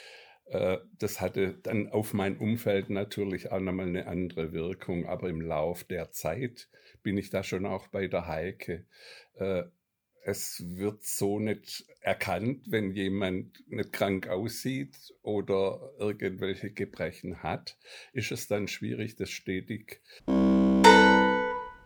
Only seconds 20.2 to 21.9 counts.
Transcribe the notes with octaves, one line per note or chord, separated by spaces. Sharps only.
C2
A4 B4 A#5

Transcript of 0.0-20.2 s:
Äh, das hatte dann auf mein Umfeld natürlich auch nochmal eine andere Wirkung, aber im Lauf der Zeit bin ich da schon auch bei der Heike. Äh, es wird so nicht erkannt, wenn jemand nicht krank aussieht oder irgendwelche Gebrechen hat, ist es dann schwierig, das stetig